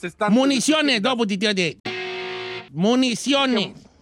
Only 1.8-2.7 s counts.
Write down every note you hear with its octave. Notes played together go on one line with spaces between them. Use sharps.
F3 A#3 F#4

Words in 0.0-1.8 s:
estantes. Municiones, no, de